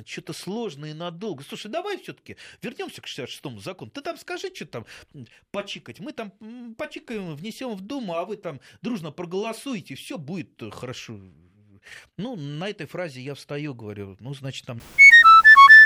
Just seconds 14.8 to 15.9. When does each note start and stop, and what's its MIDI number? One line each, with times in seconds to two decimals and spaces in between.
14.99 15.09 97
15.12 15.22 94
15.24 15.40 88
15.44 15.56 93
15.56 15.69 85
15.69 15.83 93